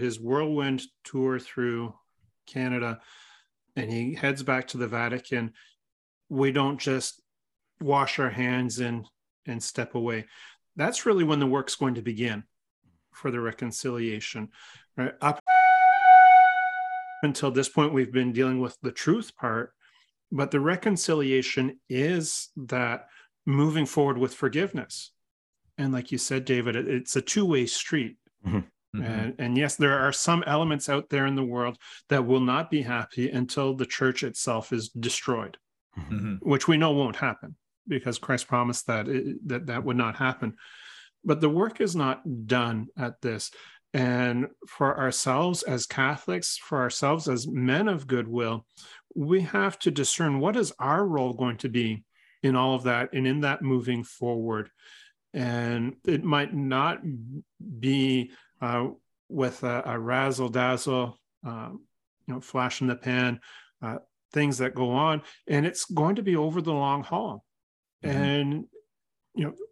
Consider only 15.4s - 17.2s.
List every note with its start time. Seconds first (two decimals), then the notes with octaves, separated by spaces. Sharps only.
15.47 F#5
15.93 G5
15.99 F#5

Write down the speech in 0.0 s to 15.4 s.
his whirlwind tour through Canada, and he heads back to the Vatican, we don't just wash our hands and and step away. That's really when the work's going to begin for the reconciliation. Right? Up